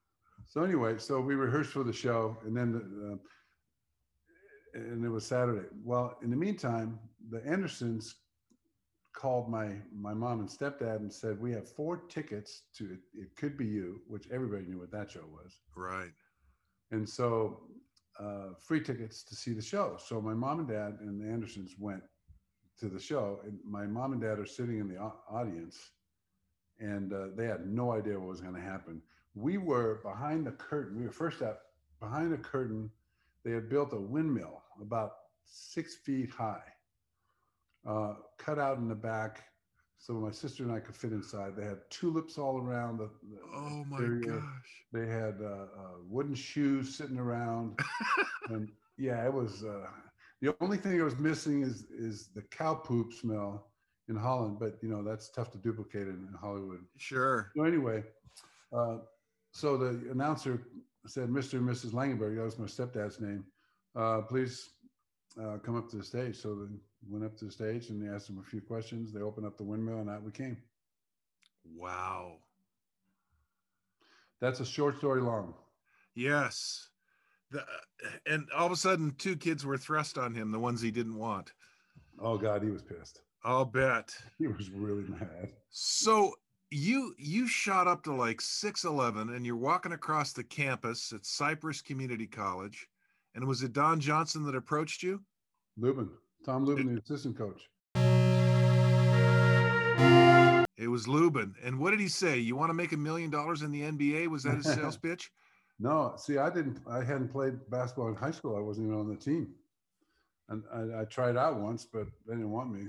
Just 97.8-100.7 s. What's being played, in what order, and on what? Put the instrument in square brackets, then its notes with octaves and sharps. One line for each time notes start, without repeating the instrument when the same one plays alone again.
[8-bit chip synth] B2 F#3
[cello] A#4
[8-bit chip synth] C3 C4 [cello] F4 F5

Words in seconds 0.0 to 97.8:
so anyway, so we rehearsed for the show, and then, uh, and it was Saturday. Well, in the meantime, the Andersons called my my mom and stepdad and said we have four tickets to it, it could be you, which everybody knew what that show was. Right. And so, uh, free tickets to see the show. So my mom and dad and the Andersons went to the show, and my mom and dad are sitting in the audience, and uh, they had no idea what was going to happen. We were behind the curtain. We were first up behind the curtain. They had built a windmill about six feet high, uh, cut out in the back, so my sister and I could fit inside. They had tulips all around the. the Oh my exterior. gosh. They had uh, uh, wooden shoes sitting around, and yeah, it was. Uh, the only thing that was missing is is the cow poop smell in Holland, but you know that's tough to duplicate in, in Hollywood. Sure. So anyway, uh, so the announcer said, "Mr. and Mrs. Langenberg, that was my stepdad's name. Uh, please uh, come up to the stage." So they went up to the stage and they asked them a few questions. They opened up the windmill, and out we came. Wow. That's a short story long. Yes. The, and all of a sudden, two kids were thrust on him, the ones he didn't want. Oh God, he was pissed. I'll bet. He was really mad. So you you shot up to like 6'11 and you're walking across the campus at Cypress Community College. And was it Don Johnson that approached you? Lubin, Tom Lubin, the assistant coach.